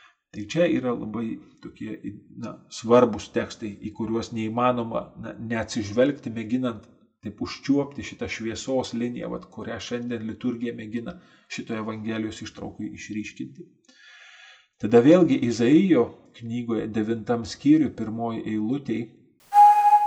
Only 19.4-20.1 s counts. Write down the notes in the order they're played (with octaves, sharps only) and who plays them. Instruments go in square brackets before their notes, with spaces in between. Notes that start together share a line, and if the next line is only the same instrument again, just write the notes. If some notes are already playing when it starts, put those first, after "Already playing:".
[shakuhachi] G#5